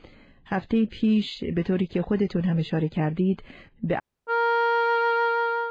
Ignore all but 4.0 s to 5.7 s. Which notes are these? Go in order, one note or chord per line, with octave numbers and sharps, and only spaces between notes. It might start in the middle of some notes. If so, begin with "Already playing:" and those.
A#4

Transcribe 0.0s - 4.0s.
هفته پیش به طوری که خودتون هم اشاره کردید به